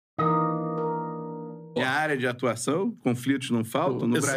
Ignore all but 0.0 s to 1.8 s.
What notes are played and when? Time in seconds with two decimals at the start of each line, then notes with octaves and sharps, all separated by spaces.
0.19 D#3 E3 A#3 D4 A#4 D#5
0.78 A#4